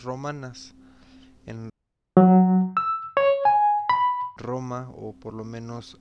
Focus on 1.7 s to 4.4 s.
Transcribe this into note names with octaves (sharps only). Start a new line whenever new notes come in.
F#3
E6
C#5
G#5
B5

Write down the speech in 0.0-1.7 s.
romanas, en